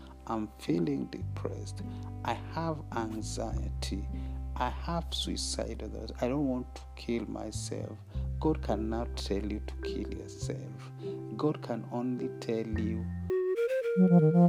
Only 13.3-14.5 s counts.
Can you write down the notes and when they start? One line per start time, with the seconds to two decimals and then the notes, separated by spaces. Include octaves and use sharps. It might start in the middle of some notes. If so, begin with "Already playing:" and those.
Already playing: F#4
13.56 A#4
13.68 C5
13.83 A#4
13.96 F#3
14.09 F3
14.21 D#3
14.32 F3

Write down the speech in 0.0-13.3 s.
I'm feeling depressed. I have anxiety. I have suicidal thoughts. I don't want to kill myself. God cannot tell you to kill yourself. God can only tell you,